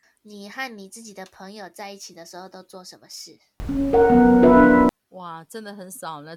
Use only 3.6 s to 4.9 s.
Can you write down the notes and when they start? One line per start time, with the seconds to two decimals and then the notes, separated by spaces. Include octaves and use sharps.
3.69 C#4
3.93 A#4 F#5
4.10 F#3 B3
4.42 D4 F4 B4 E5
4.57 D4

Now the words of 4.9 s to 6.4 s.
哇，真的很少了。